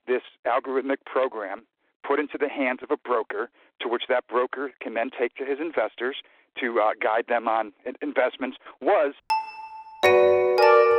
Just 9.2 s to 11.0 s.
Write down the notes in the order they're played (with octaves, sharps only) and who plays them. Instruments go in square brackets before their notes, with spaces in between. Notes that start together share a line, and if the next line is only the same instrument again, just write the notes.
[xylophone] A5
[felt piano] F#4 B4 C#7 [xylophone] D5 A#6 D#7
[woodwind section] A#4 D5 [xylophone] G#5 A5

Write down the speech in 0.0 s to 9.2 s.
this algorithmic program put into the hands of a broker, to which that broker can then take to his investors to uh, guide them on investments, was